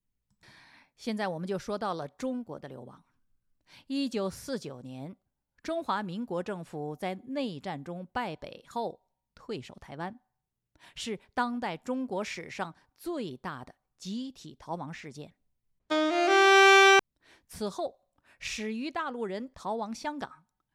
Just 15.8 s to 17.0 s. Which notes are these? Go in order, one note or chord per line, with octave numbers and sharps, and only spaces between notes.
D#4
F4
G4